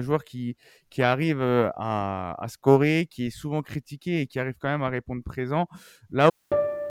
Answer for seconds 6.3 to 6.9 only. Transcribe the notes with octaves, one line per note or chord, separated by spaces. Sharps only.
D5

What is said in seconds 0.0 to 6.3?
joueur qui, qui arrive euh, à, scorer, qui est souvent critiqué et qui arrive quand même à répondre présent. Là